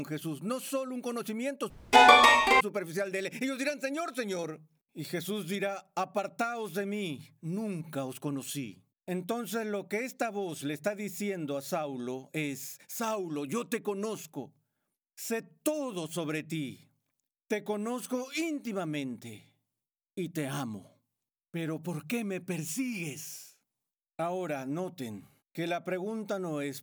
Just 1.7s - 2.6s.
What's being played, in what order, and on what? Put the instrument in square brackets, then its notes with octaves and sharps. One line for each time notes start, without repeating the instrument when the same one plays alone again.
[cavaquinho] G#4 B4 F#5 A5
D5 C#6 D6
D#5 A5 A#5 C#6
G4 C5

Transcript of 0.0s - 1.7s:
Jesús, no solo un conocimiento